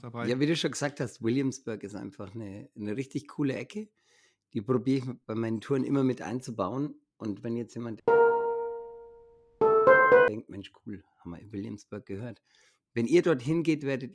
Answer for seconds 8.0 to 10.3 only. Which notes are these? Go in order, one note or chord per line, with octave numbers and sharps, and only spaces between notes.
A#4
A4
C5
B4